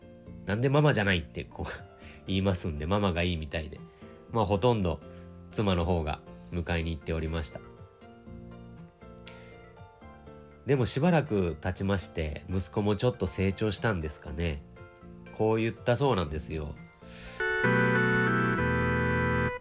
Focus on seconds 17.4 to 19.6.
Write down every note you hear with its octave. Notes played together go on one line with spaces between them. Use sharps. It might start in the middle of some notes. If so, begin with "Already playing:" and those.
Already playing: F#4 A4
B2 F#3 A3 G4 B4
F#4 A4
E4 G4
E2 B2 A3 G4 B4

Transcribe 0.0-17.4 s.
なんでママじゃないってこう言いますんで、ママがいいみたいで。まあほとんど妻の方が迎えに行っておりました。でもしばらく経ちまして、息子もちょっと成長したんですかね。こう言ったそうなんですよ。